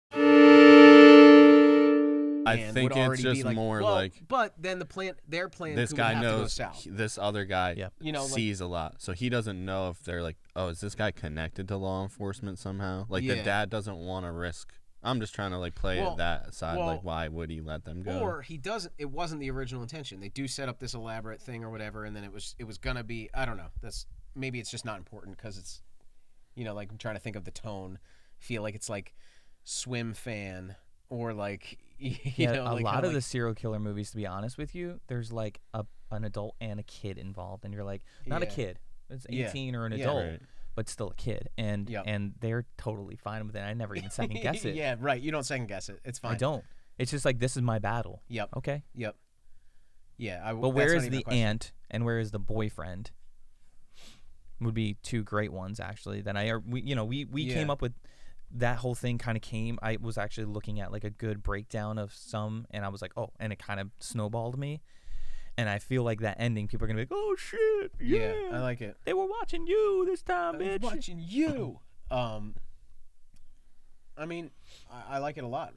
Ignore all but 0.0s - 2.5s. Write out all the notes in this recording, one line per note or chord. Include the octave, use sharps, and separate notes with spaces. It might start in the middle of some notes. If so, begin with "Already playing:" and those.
D4 A4 A#4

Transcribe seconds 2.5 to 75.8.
I hand. think would it's already be just like, more well, like- But then the plan, their plan, this guy have to go knows south. he- this other guy Yep. You know, like- sees a lot, so he doesn't know if they're like, oh, is this guy connected to law enforcement somehow? Like Yeah. the dad doesn't want to risk. I'm just trying to like play Well- that side. well- like, why would he let them go? Or he doesn't. It wasn't the original intention. They do set up this elaborate thing or whatever, and then it was it was gonna be. I don't know. That's maybe it's just not important because it's, you know, like I'm trying to think of the tone. Feel like it's like Swimfan or like you yeah know a like lot of the serial killer movies to be honest with you there's like a an adult and a kid involved and you're like not Yeah. a kid it's Yeah. 18 or an Yeah. adult Right. but still a kid and Yep. and they're totally fine with it i never even second guess it yeah, right. You don't second guess it. It's fine. i don't it's just like this is my battle Yep. okay Yep. Yeah. I, but where is the aunt and where is the boyfriend would be two great ones actually that i are we you know we we came up with that whole thing kind of came i was actually looking at like a good breakdown of some and i was like oh and it kind of snowballed me and i feel like that ending people are gonna be like oh shit yeah, Yeah, I like it. they were watching you this time I bitch watching you. Um, I mean, I, I like it a lot.